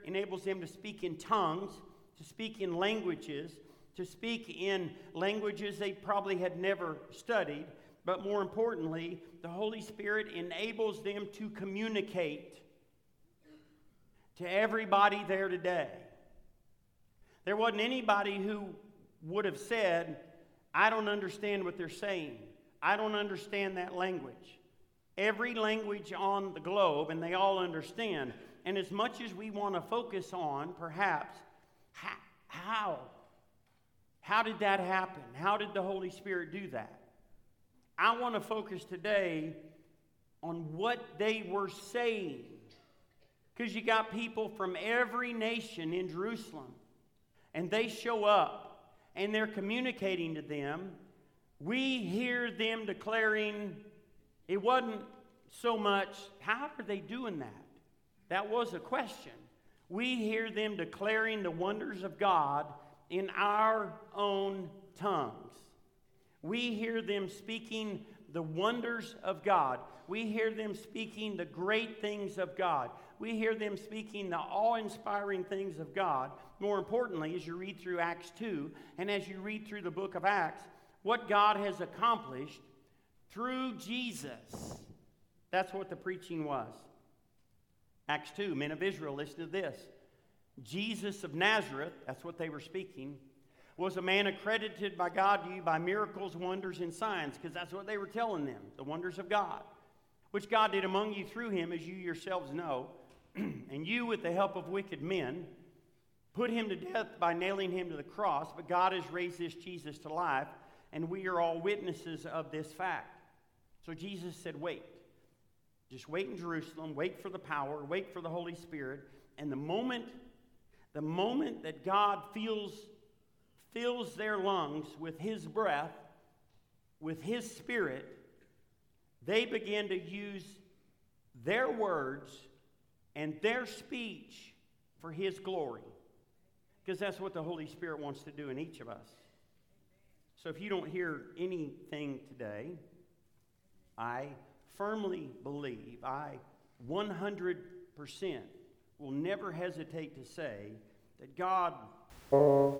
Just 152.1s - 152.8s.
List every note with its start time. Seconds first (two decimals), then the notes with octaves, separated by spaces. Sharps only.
152.32 C#3
152.39 D3
152.47 C#3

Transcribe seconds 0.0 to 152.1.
enables them to speak in tongues, to speak in languages, to speak in languages they probably had never studied. But more importantly, the Holy Spirit enables them to communicate to everybody there today. There wasn't anybody who would have said, I don't understand what they're saying. I don't understand that language. Every language on the globe, and they all understand. And as much as we want to focus on, perhaps, how? How did that happen? How did the Holy Spirit do that? I want to focus today on what they were saying. Because you got people from every nation in Jerusalem, and they show up and they're communicating to them. We hear them declaring, it wasn't so much, how are they doing that? That was a question. We hear them declaring the wonders of God in our own tongues. We hear them speaking the wonders of God. We hear them speaking the great things of God. We hear them speaking the awe inspiring things of God. More importantly, as you read through Acts 2 and as you read through the book of Acts, what God has accomplished through Jesus. That's what the preaching was. Acts 2, men of Israel, listen to this. Jesus of Nazareth, that's what they were speaking, was a man accredited by God to you by miracles, wonders, and signs, because that's what they were telling them the wonders of God, which God did among you through him, as you yourselves know. and you, with the help of wicked men, put him to death by nailing him to the cross, but God has raised this Jesus to life, and we are all witnesses of this fact. So Jesus said, Wait. Just wait in Jerusalem, wait for the power, wait for the Holy Spirit, and the moment the moment that God feels fills their lungs with His breath, with His Spirit, they begin to use their words and their speech for His glory. Because that's what the Holy Spirit wants to do in each of us. So if you don't hear anything today, I firmly believe, I 100% will never hesitate to say that God